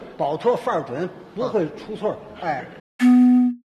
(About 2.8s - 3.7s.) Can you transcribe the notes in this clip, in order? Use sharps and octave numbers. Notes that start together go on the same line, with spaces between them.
B3